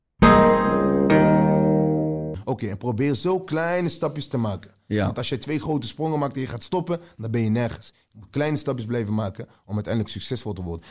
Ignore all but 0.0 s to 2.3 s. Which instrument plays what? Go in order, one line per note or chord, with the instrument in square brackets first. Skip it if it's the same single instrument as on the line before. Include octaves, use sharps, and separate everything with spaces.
[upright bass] G3 [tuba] A#3 [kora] C4 D#4 G#4
[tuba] C#2
[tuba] D#2 [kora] D#3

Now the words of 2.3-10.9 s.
Oké, en probeer zo kleine stapjes te maken. Ja. Want als je twee grote sprongen maakt en je gaat stoppen, dan ben je nergens. Je moet kleine stapjes blijven maken om uiteindelijk succesvol te worden.